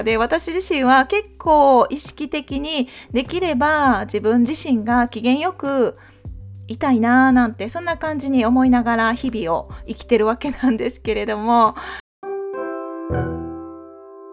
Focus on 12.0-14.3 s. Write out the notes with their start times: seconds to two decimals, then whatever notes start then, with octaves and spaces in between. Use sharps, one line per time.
12.23 G4
12.53 E4 C5
13.10 E2 B2 F#5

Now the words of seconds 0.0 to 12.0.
ね私自身は結構意識的にできれば自分自身が機嫌よくいたいなーなんてそんな感じに思いながら日々を生きてるわけなんですけれども